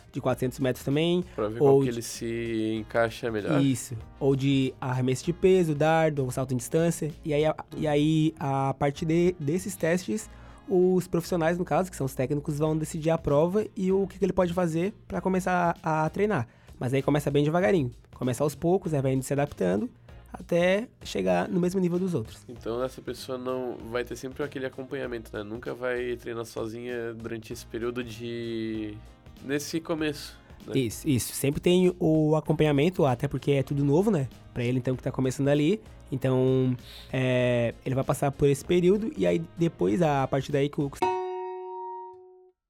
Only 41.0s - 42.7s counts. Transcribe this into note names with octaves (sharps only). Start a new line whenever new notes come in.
F#4 A#5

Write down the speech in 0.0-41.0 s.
de 400 metros também, Para ver Ou qual que de- ele se encaixa melhor? isso. Ou de arremesso de peso, dardo, ou salto em distância. E aí, a, e aí, a partir de- desses testes, os profissionais, no caso, que são os técnicos, vão decidir a prova e o que, que ele pode fazer para começar a, a treinar. Mas aí começa bem devagarinho. Começa aos poucos, aí vai indo se adaptando até chegar no mesmo nível dos outros. Então essa pessoa não vai ter sempre aquele acompanhamento, né? Nunca vai treinar sozinha durante esse período de nesse começo. né? Isso, isso. Sempre tem o acompanhamento, até porque é tudo novo, né? Pra ele, então, que tá começando ali. Então, é, ele vai passar por esse período e aí depois, a partir daí que os